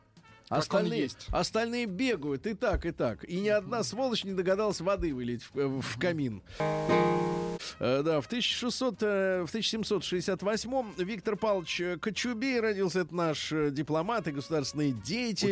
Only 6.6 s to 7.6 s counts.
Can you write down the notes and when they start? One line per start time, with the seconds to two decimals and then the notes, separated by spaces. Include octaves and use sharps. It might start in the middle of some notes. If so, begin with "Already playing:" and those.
Already playing: D#3 G#3 D#4
6.88 D#3 F3 G#3 D#4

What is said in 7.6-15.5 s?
Э, да, в, 1600, э, в 1768 Виктор Павлович э, Кочубей родился. Это наш э, дипломат и государственный деятель.